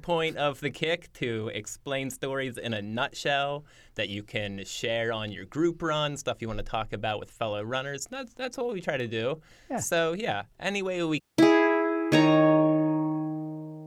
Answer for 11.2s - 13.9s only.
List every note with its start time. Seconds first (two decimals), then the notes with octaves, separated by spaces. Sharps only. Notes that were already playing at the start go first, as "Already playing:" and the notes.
11.38 E4 G#4
12.12 D#3 C#5 A#5